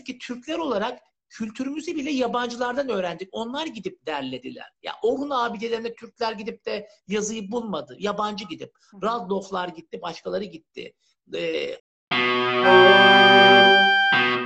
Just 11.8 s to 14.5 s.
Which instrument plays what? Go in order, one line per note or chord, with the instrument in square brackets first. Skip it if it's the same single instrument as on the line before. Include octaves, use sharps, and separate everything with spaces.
[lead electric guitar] B2
[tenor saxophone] F#3 [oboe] G5
[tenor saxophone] G3
[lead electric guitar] B2